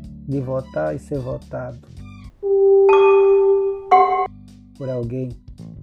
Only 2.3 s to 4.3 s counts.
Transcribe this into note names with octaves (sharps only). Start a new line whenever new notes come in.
G4
A5 D6
G4 F#5 C6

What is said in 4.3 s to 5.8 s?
por alguém